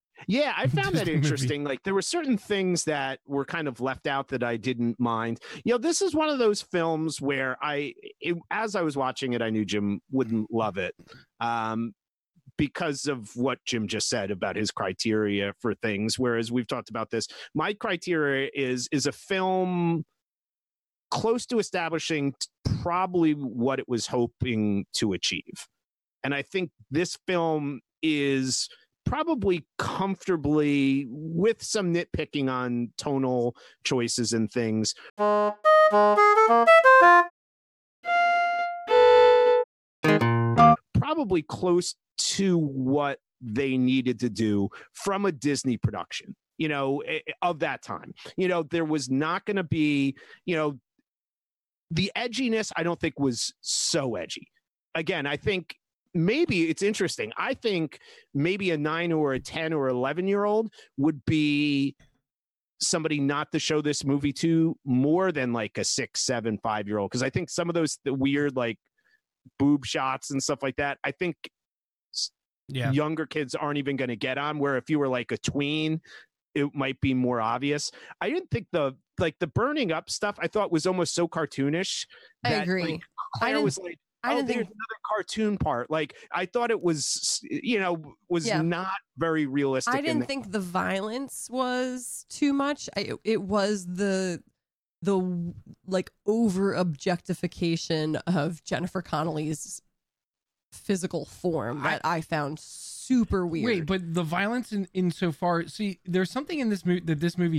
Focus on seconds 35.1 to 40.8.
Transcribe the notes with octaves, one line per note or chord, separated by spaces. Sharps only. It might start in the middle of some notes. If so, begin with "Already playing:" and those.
G#3
D#5
G#3
G#4
A4
A#3
E5
C5
F4
F5
A4 B4
D#3 G#3
A#2
D#2 F5 D6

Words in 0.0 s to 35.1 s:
Yeah, I found that interesting. Like there were certain things that were kind of left out that I didn't mind. You know, this is one of those films where I, it, as I was watching it, I knew Jim wouldn't love it, um, because of what Jim just said about his criteria for things. Whereas we've talked about this, my criteria is is a film close to establishing probably what it was hoping to achieve, and I think this film is probably comfortably with some nitpicking on tonal choices and things